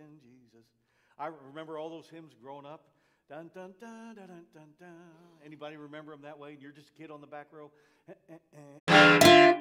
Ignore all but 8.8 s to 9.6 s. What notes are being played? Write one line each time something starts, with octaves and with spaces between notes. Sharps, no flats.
E2 G2 D3
D3 F4 E5